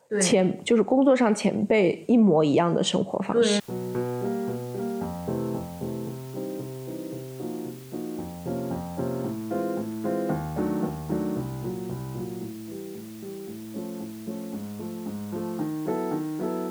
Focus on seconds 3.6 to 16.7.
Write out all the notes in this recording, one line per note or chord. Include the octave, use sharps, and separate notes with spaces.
B2 F#3
B2
G3 A#3
B2
G3 A#3
F2
C3 E3 A3
F2
C3 E3 A3
C3
E3 G3 C4 D#4
C3
E3 G3 C4 D#4
C3
F3 A#3 D#4 F#4
C3
F3 A#3 D#4 F#4
F2
C3 F3 A#3 C#4
F2
C3 F3 A#3 C#4
A2
E3 G#3 C4 F4
A2
E3 G#3 C4 F4
D#2
D#3 F#3 A3 D4
D#2
D#3 F#3 A3 D4
C2
A#2 F#3
C2
A#2 F#3
A2
E3 G3
A2
E3 G3
A2
F3 A3 C#4
A2
F3 A3 C#4
G#2
F3 A3
G#2
F3 A3
D#3
F#3 B3 E4 A4
D#3
F#3 B3 E4 A4